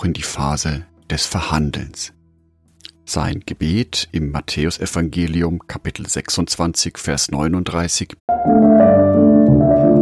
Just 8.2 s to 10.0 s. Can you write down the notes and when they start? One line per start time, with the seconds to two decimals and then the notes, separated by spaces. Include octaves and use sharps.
8.29 F5
8.45 D3 A3 F5
8.62 E5
8.80 G2 D5
9.14 D3 A3
9.48 D2
9.61 E5
9.71 D5
9.82 D3 F3 A3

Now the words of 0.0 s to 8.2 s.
in die Phase des Verhandelns. Sein Gebet im Matthäusevangelium Kapitel 26 Vers 39